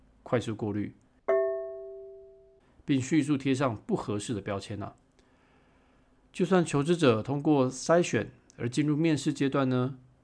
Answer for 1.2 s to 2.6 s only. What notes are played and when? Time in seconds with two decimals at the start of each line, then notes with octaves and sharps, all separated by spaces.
1.28 G4 E5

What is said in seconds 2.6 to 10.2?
并迅速贴上不合适的标签呐。就算求职者通过筛选而进入面试阶段呢，